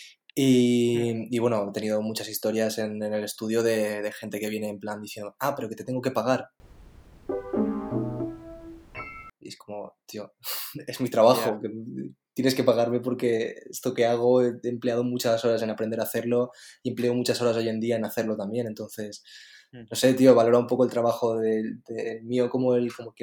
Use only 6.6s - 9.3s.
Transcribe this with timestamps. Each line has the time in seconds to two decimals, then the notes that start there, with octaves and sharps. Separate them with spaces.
7.29 G4 B4
7.53 G#3 A3 C#4 G4
7.90 B2 A3 D#4 E4
8.20 E4
8.95 E6 C7 C#7 E7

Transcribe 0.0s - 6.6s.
Y, y, bueno, he tenido muchas historias en, en el estudio de, de, gente que viene en plan diciendo, ah, pero que te tengo que pagar.